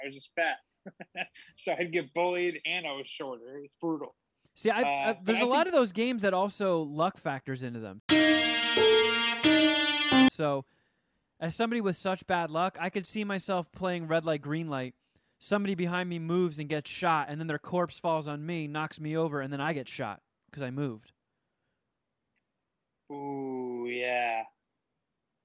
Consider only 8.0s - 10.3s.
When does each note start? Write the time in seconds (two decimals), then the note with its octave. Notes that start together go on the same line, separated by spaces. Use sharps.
8.10 A#3 D#4
8.77 A4
9.44 D4 D#4
10.12 C4